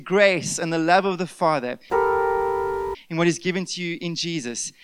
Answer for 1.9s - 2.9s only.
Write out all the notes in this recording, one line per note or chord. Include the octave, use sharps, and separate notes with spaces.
G4 A4 A#4 B5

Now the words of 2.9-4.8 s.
and what is given to you in Jesus,